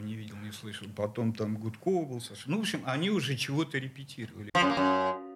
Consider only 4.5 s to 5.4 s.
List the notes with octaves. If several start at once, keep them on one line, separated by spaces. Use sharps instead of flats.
F3
F#2
A#3
F#2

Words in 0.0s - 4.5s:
не видел, не слышал. Потом там Гудков был, Саша. Ну, в общем, они уже чего-то репетировали.